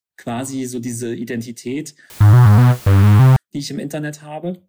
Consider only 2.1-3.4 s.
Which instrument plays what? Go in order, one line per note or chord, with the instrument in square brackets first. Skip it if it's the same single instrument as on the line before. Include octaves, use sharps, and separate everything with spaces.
[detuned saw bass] G#2
B2
G#2
B2
G2
G#2
C3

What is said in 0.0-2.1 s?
quasi so diese Identität,